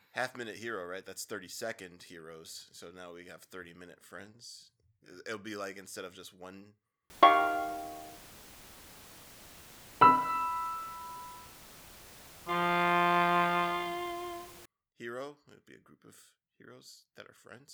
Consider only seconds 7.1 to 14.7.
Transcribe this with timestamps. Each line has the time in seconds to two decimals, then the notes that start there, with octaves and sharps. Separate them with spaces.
7.23 D#3 G4 F5 C#6
10.01 B5 E6
12.48 F3 F4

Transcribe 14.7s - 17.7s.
hero, It would be a group of heroes that are friends.